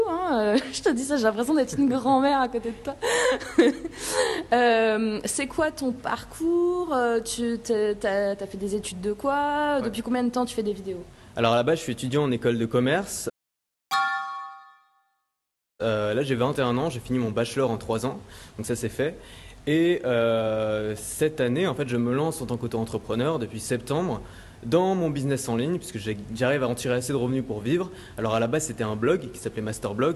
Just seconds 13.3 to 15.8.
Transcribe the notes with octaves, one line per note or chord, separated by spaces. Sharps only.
G5 C#6 D#6 F6 A6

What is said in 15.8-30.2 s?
Euh, là, j'ai 21 ans, j'ai fini mon bachelor en 3 ans, donc ça c'est fait. Et cette année, en fait, je me lance en tant qu'auto-entrepreneur depuis septembre dans mon business en ligne, puisque j'arrive à en tirer assez de revenus pour vivre. Alors à la base, c'était un blog qui s'appelait Masterblog.